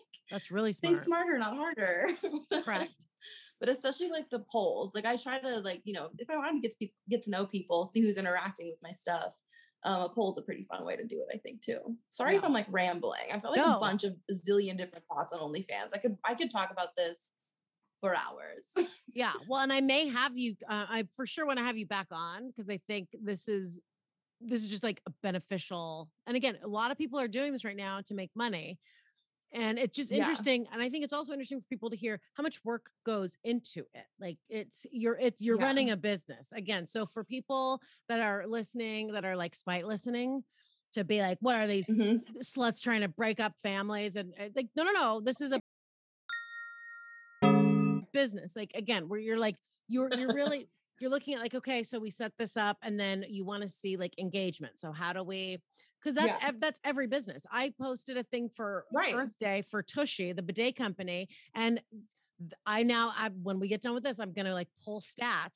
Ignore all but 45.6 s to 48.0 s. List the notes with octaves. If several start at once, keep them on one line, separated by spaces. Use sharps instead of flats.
F6 A#6
D#3 G#3 C#4 A4 D#6 E7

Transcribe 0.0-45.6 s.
That's really smart. Think smarter, not harder. Correct. but especially like the polls. Like I try to like, you know, if I want to get to peop get to know people, see who's interacting with my stuff. Um, a poll is a pretty fun way to do it, I think, too. Sorry if I'm like rambling. I've got like No. a bunch of a zillion different thoughts on OnlyFans. I could I could talk about this for hours. Yeah. Well, and I may have you. Uh, I for sure want to have you back on because I think this is this is just like a beneficial. And again, a lot of people are doing this right now to make money, and it's just Yeah. interesting. And I think it's also interesting for people to hear how much work goes into it. Like it's you're it's you're Yeah. running a business again. So for people that are listening, that are like spite listening. To be like, what are these Mhm. sluts trying to break up families and uh, like no no no this is a